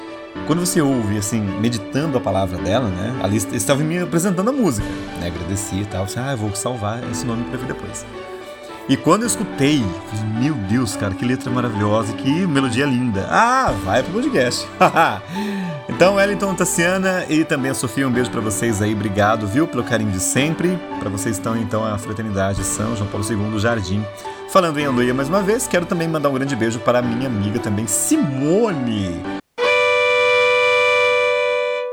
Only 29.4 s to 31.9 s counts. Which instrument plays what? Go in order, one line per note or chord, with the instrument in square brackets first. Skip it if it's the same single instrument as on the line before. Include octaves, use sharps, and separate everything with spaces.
[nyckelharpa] B4 D5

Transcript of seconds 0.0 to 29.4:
Quando você ouve, assim, meditando a palavra dela, né? Ali estava me apresentando a música, né? Agradeci e tal. Disse, ah, eu vou salvar esse nome para ver depois. E quando eu escutei, falei, meu Deus, cara, que letra maravilhosa, que melodia linda. Ah, vai pro podcast. então, Wellington, Tassiana e também a Sofia, um beijo para vocês aí. Obrigado, viu, pelo carinho de sempre. Para vocês estão, então, a Fraternidade São João Paulo II Jardim. Falando em Andoia mais uma vez, quero também mandar um grande beijo para minha amiga também, Simone.